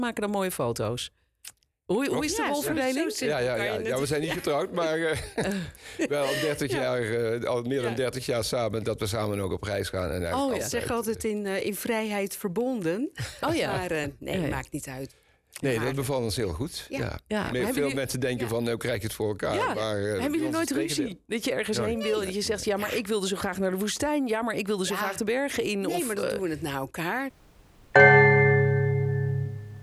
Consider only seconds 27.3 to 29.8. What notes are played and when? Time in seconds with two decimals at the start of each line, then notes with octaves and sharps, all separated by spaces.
27.96 G#2 C#3 G#4 C#5 F#5 A5 C7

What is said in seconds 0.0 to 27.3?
maken dan mooie foto's. Hoe, hoe is de Ja, zo- rolverdeling? zo Ja, ja, ja, ja, we zijn niet getrouwd, maar eh, wel al 30 jaar, eh, al meer dan Ja. 30 jaar samen, dat we samen ook op reis gaan. En Oh, altijd, zeg altijd in, eh, in vrijheid verbonden. Oh ja. Maar eh, nee, maakt niet uit. Nee, dat bevalt ons heel goed. Ja. Ja. Ja, Nee, maar hebben veel mensen denken Ja. van, nou krijg je het voor elkaar. Ja. Maar, eh, Hebben jullie nooit ruzie? Dat je ergens heen wil en dat je zegt... ja, maar ik wilde zo graag naar de woestijn. Ja, maar ik wilde zo Ja. graag de bergen in. Nee, of, maar dan eh, doen we het naar elkaar.